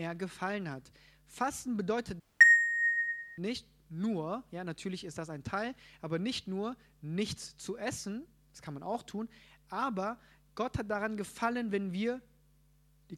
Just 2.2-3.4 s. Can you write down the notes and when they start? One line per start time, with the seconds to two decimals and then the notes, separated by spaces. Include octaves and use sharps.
2.41 A#6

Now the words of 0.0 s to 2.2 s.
er gefallen hat. Fasten bedeutet